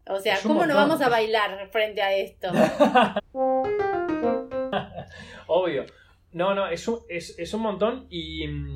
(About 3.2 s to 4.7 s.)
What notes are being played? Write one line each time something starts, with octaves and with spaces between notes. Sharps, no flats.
C4
G#4
G4
F4
D#4
A#3 C4
C4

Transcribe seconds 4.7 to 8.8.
Obvio. No, no, es un, es, un montón y,